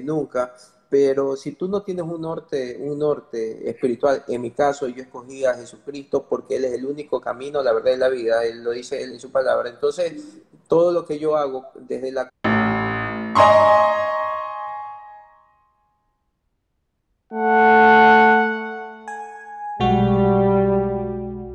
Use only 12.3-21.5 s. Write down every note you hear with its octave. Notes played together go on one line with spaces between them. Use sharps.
A1
D#5 G#5 A#5 C6 C#6
A3 F#5
G#5
B1 G3 G#3 F#4